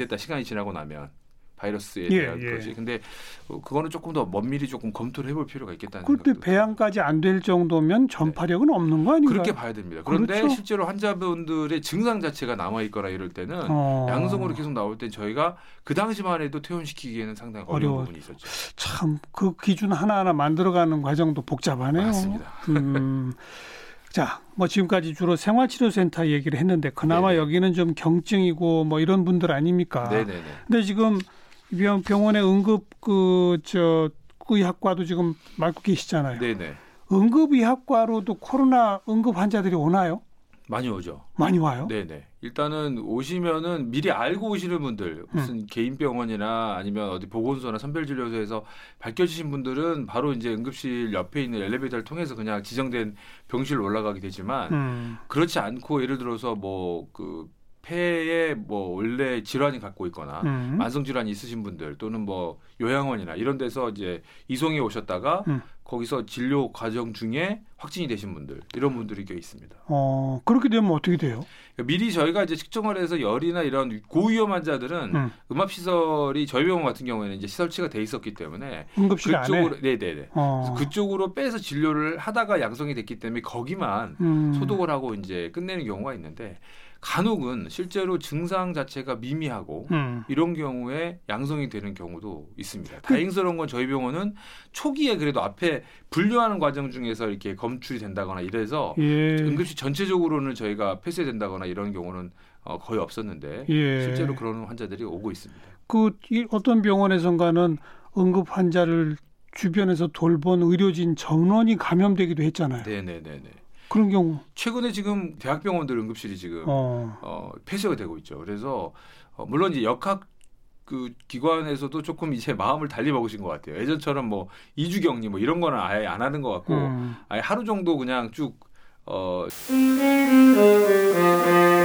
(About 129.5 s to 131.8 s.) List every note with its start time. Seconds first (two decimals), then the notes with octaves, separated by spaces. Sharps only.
129.69 C4
129.98 C#4
130.27 C4
130.55 G#3
130.84 G3
131.13 F3
131.42 F3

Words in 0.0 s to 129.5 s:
됐다 시간이 지나고 나면 바이러스에 예, 대한 예. 것이 근데 어, 그거는 조금 더 먼밀히 조금 검토를 해볼 필요가 있겠다는 그때 생각도 배양까지 안될 정도면 전파력은 없는 거 아닌가요? 그렇게 봐야 됩니다. 그런데 그렇죠. 실제로 환자분들의 증상 자체가 남아 있거나 이럴 때는 어. 양성으로 계속 나올 땐 저희가 그 당시만 해도 퇴원시키기에는 상당히 어려운 어려워. 부분이 있었죠. 참그 기준 하나하나 만들어가는 과정도 복잡하네요. 맞습니다. 음. 자, 뭐 지금까지 주로 생활치료센터 얘기를 했는데 그나마 네네. 여기는 좀 경증이고 뭐 이런 분들 아닙니까? 네네네. 근데 지금 병- 병원의 응급 그저 의학과도 지금 맡고 계시잖아요. 네네. 응급의학과로도 코로나 응급 환자들이 오나요? 많이 오죠. 많이 와요? 네네. 일단은 오시면은 미리 알고 오시는 분들 무슨 음. 개인 병원이나 아니면 어디 보건소나 선별진료소에서 밝혀지신 분들은 바로 이제 응급실 옆에 있는 엘리베이터를 통해서 그냥 지정된 병실로 올라가게 되지만 음. 그렇지 않고 예를 들어서 뭐그 폐에 뭐 원래 질환이 갖고 있거나 음. 만성 질환이 있으신 분들 또는 뭐 요양원이나 이런 데서 이제 이송해 오셨다가 음. 거기서 진료 과정 중에 확진이 되신 분들 이런 분들이 꽤 있습니다. 어, 그렇게 되면 어떻게 돼요? 그러니까 미리 저희가 이제 측정을 해서 열이나 이런 고위험 환자들은 음. 음압 시설이 저희 병원 같은 경우에는 이제 시설치가 돼 있었기 때문에 응급실 안에? 그쪽으로 네네네 어. 그쪽으로 빼서 진료를 하다가 양성이 됐기 때문에 거기만 음. 소독을 하고 이제 끝내는 경우가 있는데 간혹은 실제로 증상 자체가 미미하고 음. 이런 경우에 양성이 되는 경우도 있습니다. 다행스러운 건 저희 병원은 초기에 그래도 앞에 분류하는 과정 중에서 이렇게 검출이 된다거나 이래서 예. 응급실 전체적으로는 저희가 폐쇄된다거나 이런 경우는 어, 거의 없었는데 예. 실제로 그런 환자들이 오고 있습니다. 그이 어떤 병원에선가는 응급 환자를 주변에서 돌본 의료진 전원이 감염되기도 했잖아요. 네네네네. 그런 경우. 최근에 지금 대학병원들 응급실이 지금 어. 어, 폐쇄가 되고 있죠. 그래서 어, 물론 이제 역학 그 기관에서도 조금 이제 마음을 달리 먹으신 것 같아요. 예전처럼 뭐 이주 격리 뭐 이런 거는 아예 안 하는 것 같고 음. 아예 하루 정도 그냥 쭉 어,